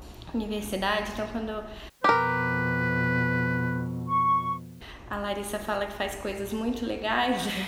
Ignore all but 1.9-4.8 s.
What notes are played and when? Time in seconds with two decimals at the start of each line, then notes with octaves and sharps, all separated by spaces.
2.04 F2 B2 G4 A#4 B4
4.07 C#6